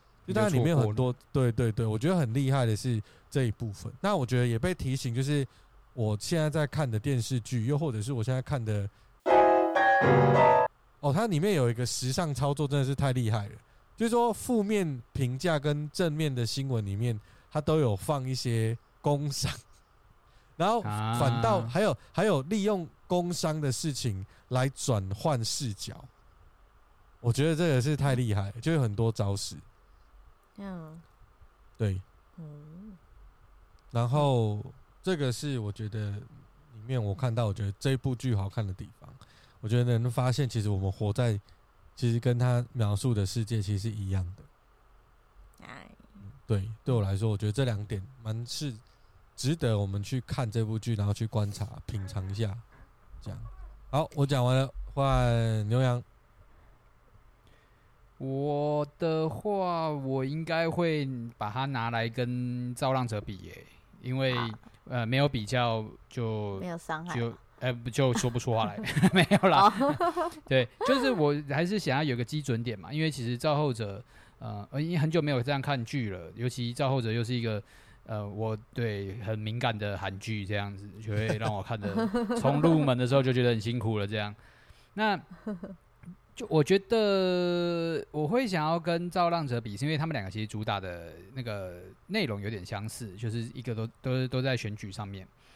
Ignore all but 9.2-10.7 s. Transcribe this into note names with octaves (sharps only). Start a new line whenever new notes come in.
E4 F#4 C5 D#5 F#5 G#5
C#5 G5 G#6 A#6
F#2 A#2 C#3 G3 B3 F#4
B4 C#5 D#5 E5 A5 A#5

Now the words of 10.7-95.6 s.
哦，它里面有一个时尚操作，真的是太厉害了。就是说，负面评价跟正面的新闻里面，它都有放一些工伤，然后反倒还有还有利用工伤的事情来转换视角。我觉得这个是太厉害，就有很多招式。嗯，对，嗯，然后这个是我觉得。里面我看到，我觉得这部剧好看的地方，我觉得能发现，其实我们活在，其实跟他描述的世界其实是一样的。哎，对，对我来说，我觉得这两点蛮是值得我们去看这部剧，然后去观察、品尝一下。这样，好，我讲完了，换牛羊。我的话，我应该会把它拿来跟《造浪者》比耶，因为。呃，没有比较就没有伤害，就呃不就说不出话来，没有啦。对，就是我还是想要有个基准点嘛，因为其实造后者，呃，因为很久没有这样看剧了，尤其造后者又是一个呃，我对很敏感的韩剧这样子，就会让我看的 从入门的时候就觉得很辛苦了这样。那就我觉得我会想要跟造浪者比，是因为他们两个其实主打的那个内容有点相似，就是一个都都都在选举上面，